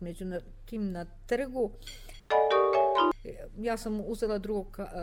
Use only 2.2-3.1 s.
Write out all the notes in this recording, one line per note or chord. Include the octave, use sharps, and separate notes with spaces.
A4 D5 D#5 F#5 G#5 B5
G4 A#4 D5 C#6 D#6
C#5 E5 G#5
D#4 F4 B5 C6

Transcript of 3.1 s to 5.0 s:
ja sam uzela drugog